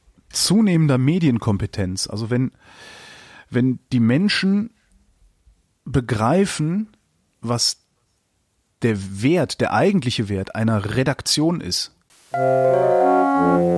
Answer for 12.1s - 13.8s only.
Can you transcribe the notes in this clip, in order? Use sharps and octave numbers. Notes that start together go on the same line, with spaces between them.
C3 F5
F#3 C5
C#5
D#5
F5
C#4 F#5
F2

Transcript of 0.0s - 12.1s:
zunehmender Medienkompetenz, also wenn, wenn die Menschen begreifen, was der Wert, der eigentliche Wert einer Redaktion ist,